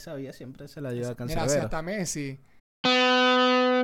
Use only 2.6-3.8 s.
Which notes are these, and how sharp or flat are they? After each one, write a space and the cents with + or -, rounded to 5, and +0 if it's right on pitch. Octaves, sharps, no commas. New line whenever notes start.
B3 +35